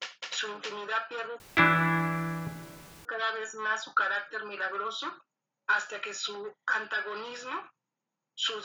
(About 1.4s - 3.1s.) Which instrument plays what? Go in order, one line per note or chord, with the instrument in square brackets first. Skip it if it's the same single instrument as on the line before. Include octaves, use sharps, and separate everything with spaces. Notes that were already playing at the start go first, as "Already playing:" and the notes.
[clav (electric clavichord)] E3 D4 E4